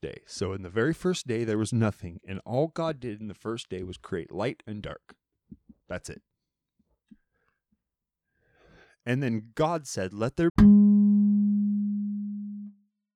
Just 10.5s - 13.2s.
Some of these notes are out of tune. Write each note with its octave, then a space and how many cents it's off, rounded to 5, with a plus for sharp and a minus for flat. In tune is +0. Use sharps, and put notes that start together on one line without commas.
G#3 -20